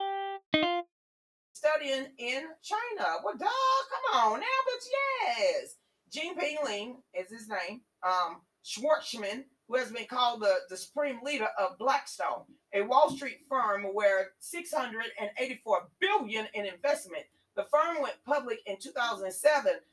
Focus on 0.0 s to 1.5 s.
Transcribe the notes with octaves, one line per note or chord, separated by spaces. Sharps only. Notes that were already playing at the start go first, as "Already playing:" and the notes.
Already playing: G4
D#4
F4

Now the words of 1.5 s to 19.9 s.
studying in China. Well, duh, come on now, but yes. Jinping Ling is his name. Um, Schwarzman, who has been called the, the supreme leader of Blackstone, a Wall Street firm where 684 billion in investment. The firm went public in 2007,